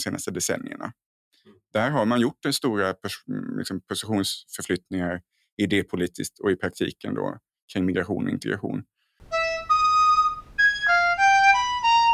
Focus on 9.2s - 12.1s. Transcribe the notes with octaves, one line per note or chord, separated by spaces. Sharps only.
E5
D#6
G#6
F5
G5
B5
A#5